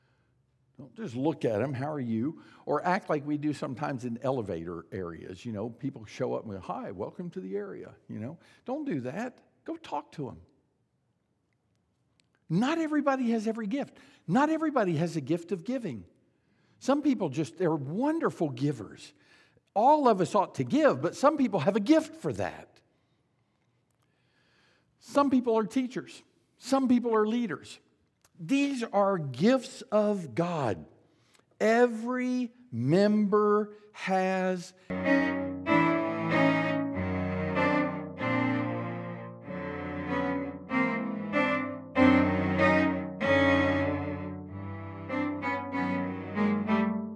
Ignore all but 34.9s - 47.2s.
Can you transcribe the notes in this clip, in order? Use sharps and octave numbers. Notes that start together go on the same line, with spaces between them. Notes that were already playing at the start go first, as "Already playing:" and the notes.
Already playing: F#2 D#3 F#3
C#4 D#4
A2 E3 D4 E4
C#4 D#4
F#2 D#3 F#3
C4 D4
A#2 F3 C4 D4
F2 D3 F#3
B3 C#4
G#2 E3 A#3 C4
C4 D4
F#2 D#3 F#3 C4 D4
C#4 D#4
F#2 D3 F#3 C#4 D#4
G2 E3
C4 D4
B3 C#4
G2 D#3 F#3 B3 C#4
G#3 A#3
G3 A3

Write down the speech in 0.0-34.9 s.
Don't just look at them, how are you? Or act like we do sometimes in elevator areas. You know, people show up and go, hi, welcome to the area. You know, don't do that. Go talk to them. Not everybody has every gift. Not everybody has a gift of giving. Some people just, they're wonderful givers. All of us ought to give, but some people have a gift for that. Some people are teachers, some people are leaders. These are gifts of God. Every member has